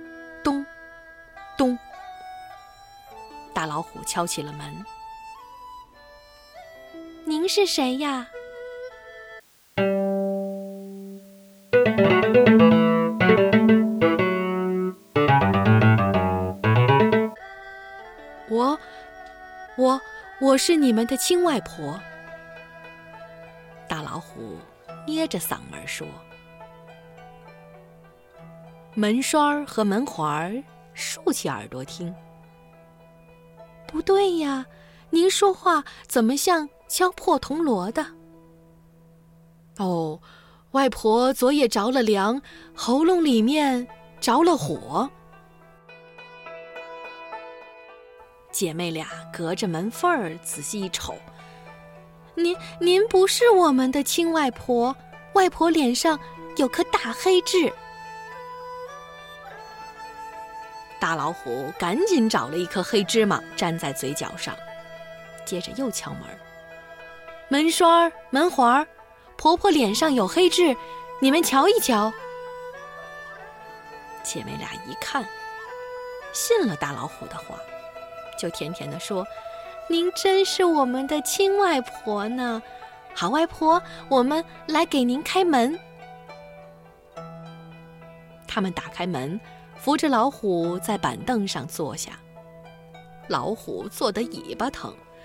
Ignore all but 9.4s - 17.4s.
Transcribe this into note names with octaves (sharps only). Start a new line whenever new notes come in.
G3
B3
A3
G3
E3
F#3
A3
B3
A3
E3
E3
F#3
A3
G3
A3
A3
E3
F#3
D3
C#3
G2
G2
A2
A2
G2
F#2
A2
B2
C#3
A3
A3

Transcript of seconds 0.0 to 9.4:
咚，咚。大老虎敲起了门：“您是谁呀